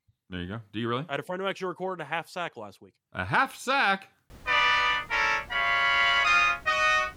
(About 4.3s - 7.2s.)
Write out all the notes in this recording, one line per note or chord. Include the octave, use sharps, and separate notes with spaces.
B3 D4 D#4 B4 D5
C#4 D4 E4 A4 A#4
G3 G#3 C#5 F5 B5
C4 C#4 F4 F5 D#6
F#4 D#5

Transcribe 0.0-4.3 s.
There you go. Do you really? I had a friend who actually recorded a half sack last week. A half sack?